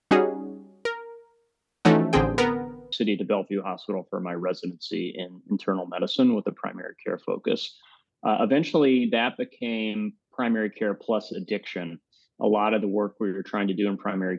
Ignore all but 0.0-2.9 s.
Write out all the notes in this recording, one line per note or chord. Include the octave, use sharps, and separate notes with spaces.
G3 C#4 D#4 F#4 G#4
A#4
E3 F3 A3 C#4 D#4 F#4
A1 D3 C4 G#4 G5
B3 A#4 A#5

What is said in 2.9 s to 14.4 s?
City to Bellevue Hospital for my residency in internal medicine with a primary care focus. Uh, eventually, that became primary care plus addiction. A lot of the work we were trying to do in primary